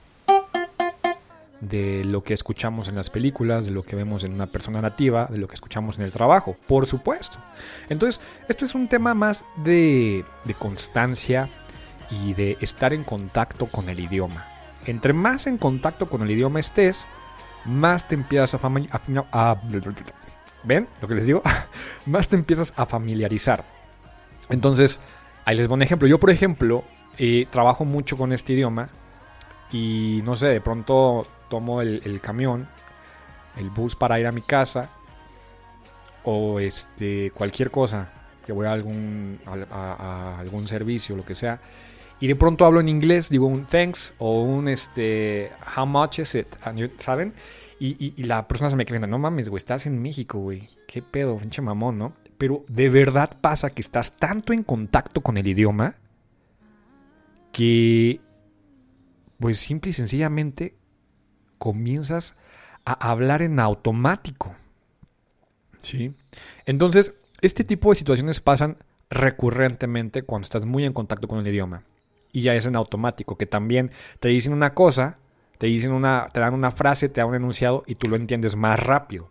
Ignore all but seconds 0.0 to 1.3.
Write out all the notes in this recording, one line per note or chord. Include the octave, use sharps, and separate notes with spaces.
G4
F4
F4
F4